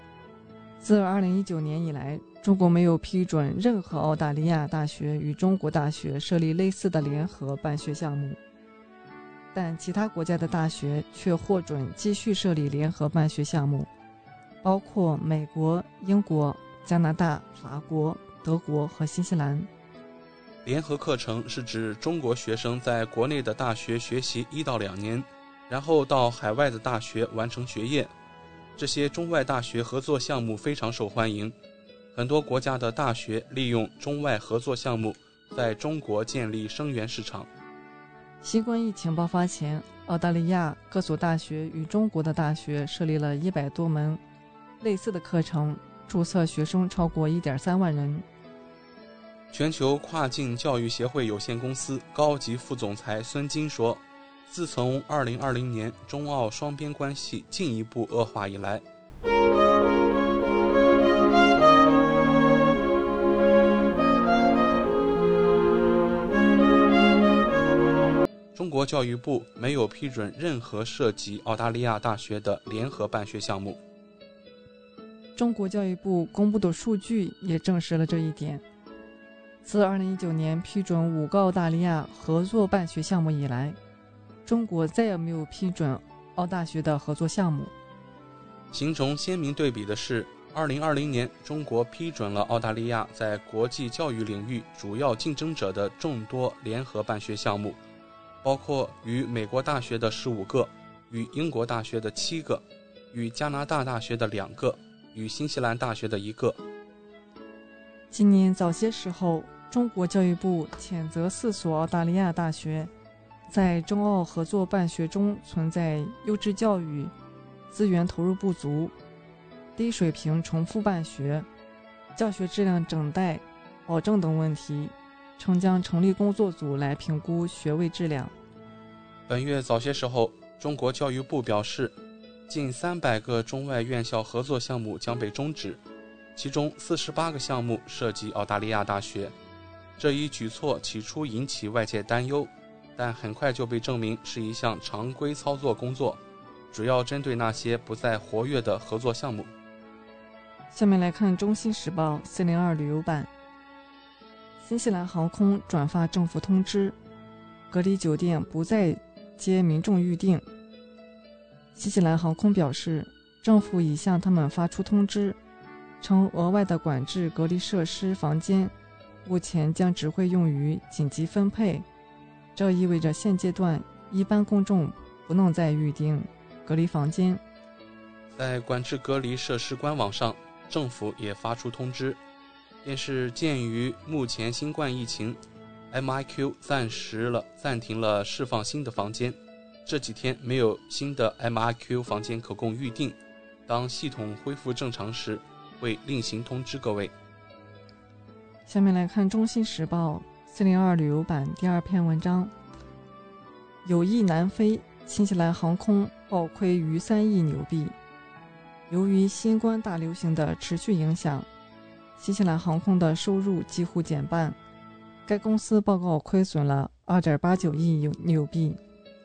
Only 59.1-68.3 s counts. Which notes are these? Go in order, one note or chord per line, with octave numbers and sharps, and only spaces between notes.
G#3 C#4 F4 A#4
D#5
A#4
C#5
G#3 C#4 F4 A#4
C#5
D#5
F5
D#3 A#3 C#4 D#5
C#5
G#3 C#4 F4
C#5
F3 A#3 C#4 D#5
F5
D#5
G#4
F3 A#3 F4
G#3 C#4 F4 C#5
D#5
F5
D#5
D#3 A#3 C#4 F4 C#5
C#5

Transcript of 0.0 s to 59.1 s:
自2019年以来，中国没有批准任何澳大利亚大学与中国大学设立类似的联合办学项目，但其他国家的大学却获准继续设立联合办学项目，包括美国、英国、加拿大、法国、德国和新西兰。联合课程是指中国学生在国内的大学学习一到两年，然后到海外的大学完成学业。这些中外大学合作项目非常受欢迎。很多国家的大学利用中外合作项目，在中国建立生源市场。新冠疫情爆发前，澳大利亚各所大学与中国的大学设立了一百多门类似的课程，注册学生超过一点三万人。全球跨境教育协会有限公司高级副总裁孙金说：“自从2020年中澳双边关系进一步恶化以来。”